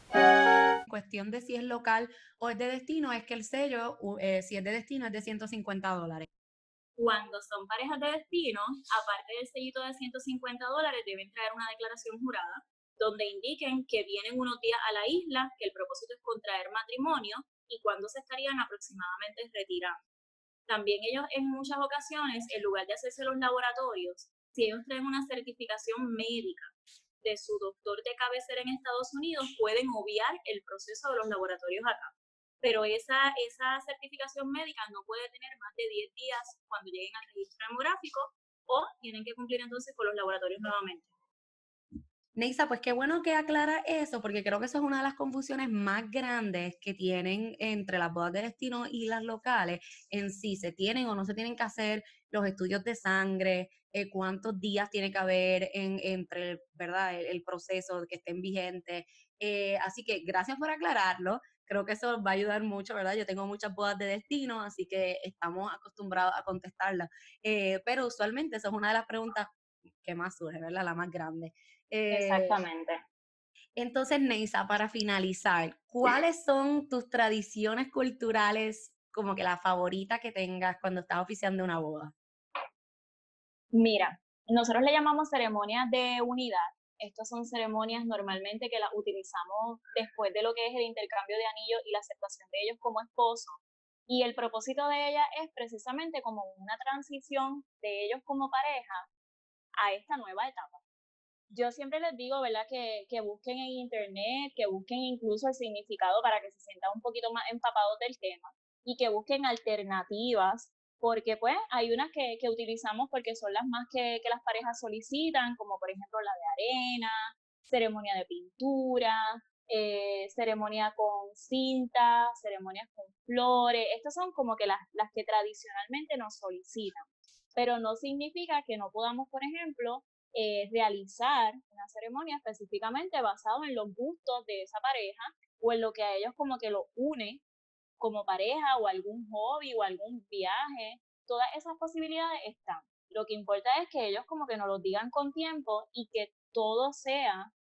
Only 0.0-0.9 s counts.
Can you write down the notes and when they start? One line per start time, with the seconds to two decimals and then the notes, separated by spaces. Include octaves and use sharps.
0.14 G3 C#4 D#5 F#5 G#5
0.45 A#4